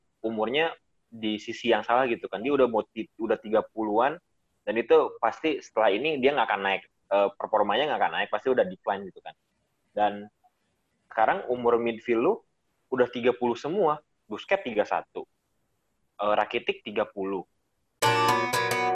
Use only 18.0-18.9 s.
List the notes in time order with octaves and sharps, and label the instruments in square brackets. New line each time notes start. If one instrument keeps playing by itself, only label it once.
[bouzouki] A#2 F#3 D4
B3
A#2 F#3 B3
B3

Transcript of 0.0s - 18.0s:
umurnya di sisi yang salah gitu kan. Dia udah mau udah 30-an dan itu pasti setelah ini dia nggak akan naik eh, performanya nggak akan naik pasti udah decline gitu kan dan sekarang umur midfield lu udah 30 semua Busquets 31 eh, Rakitic 30